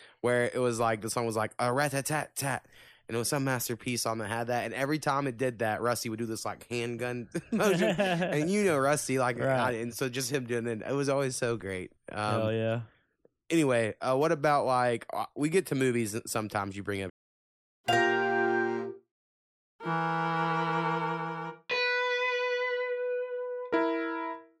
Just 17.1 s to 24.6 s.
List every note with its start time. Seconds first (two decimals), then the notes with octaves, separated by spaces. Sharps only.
17.88 A#2 F4 G4 A#4 F5 G5
19.82 E3 A#4
21.71 B4
23.72 E4 A#4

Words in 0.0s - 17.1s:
Where it was like the song was like a rat tat tat tat. And it was some masterpiece on that had that. And every time it did that, Rusty would do this like handgun motion. and you know Rusty, like, Right. I- and so just him doing it, it was always so great. Um, Hell yeah. anyway, uh, what about like uh, we get to movies and sometimes you bring up